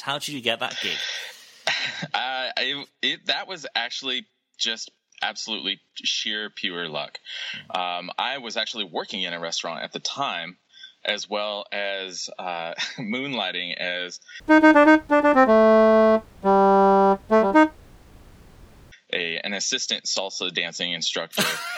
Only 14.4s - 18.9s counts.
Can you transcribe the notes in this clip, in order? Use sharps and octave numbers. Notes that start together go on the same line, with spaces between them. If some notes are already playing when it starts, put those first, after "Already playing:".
D#4
D#4
D4
D#4
D4
D4
C4
A3
G3
A3
G3
D#4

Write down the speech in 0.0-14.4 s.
How did you get that gig? Uh, it, it, that was actually just absolutely sheer pure luck. Um, I was actually working in a restaurant at the time, as well as uh, moonlighting as